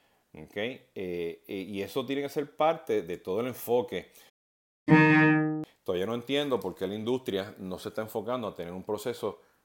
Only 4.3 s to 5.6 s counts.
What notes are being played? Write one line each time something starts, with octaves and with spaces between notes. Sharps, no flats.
D#3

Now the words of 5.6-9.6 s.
Todavía no entiendo por qué la industria no se está enfocando a tener un proceso